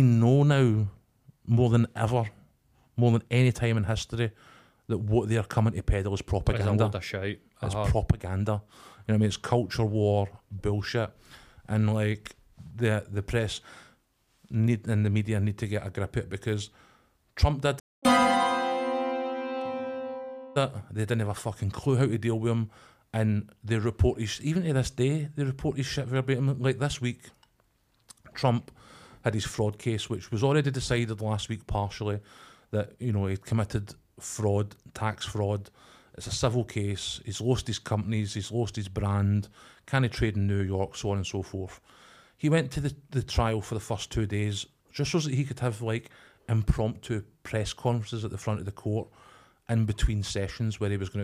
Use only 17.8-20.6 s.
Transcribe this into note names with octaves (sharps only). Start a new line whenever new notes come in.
B3 C4 F4 C5 G5 B5 D#6